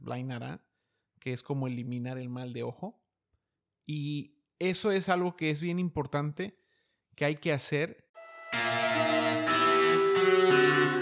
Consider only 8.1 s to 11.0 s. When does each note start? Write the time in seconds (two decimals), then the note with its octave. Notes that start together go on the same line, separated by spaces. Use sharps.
8.21 E5
8.54 A#2 A#3
8.95 D#4
9.48 E3 B3 G4 E6
10.16 F#3 F#4
10.51 D3 C4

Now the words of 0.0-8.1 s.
Blainara, que es como eliminar el mal de ojo. Y eso es algo que es bien importante, que hay que hacer